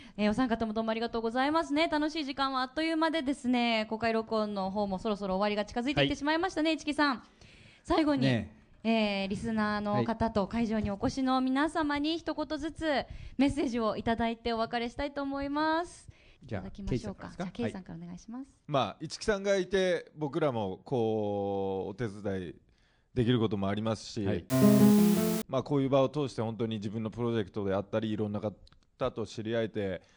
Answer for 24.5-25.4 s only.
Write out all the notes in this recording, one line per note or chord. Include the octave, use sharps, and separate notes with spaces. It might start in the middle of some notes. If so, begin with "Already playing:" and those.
Already playing: C3
G#3
G#3
F3
A3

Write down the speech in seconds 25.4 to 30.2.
まあこういう場を通して本当に自分のプロジェクトであったりいろんな方と知り合えて、